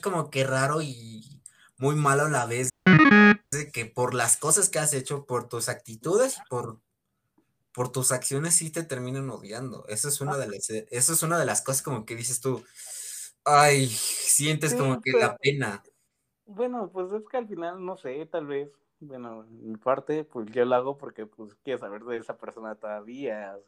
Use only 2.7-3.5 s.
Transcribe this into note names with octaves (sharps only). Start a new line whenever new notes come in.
F#3
D#3
D#4
C#4
G#3